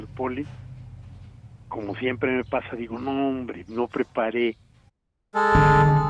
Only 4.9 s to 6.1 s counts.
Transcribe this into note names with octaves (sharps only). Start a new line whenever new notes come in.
G#3 A4
D3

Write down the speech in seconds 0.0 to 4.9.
del Poli, como siempre me pasa, digo, no hombre, no preparé,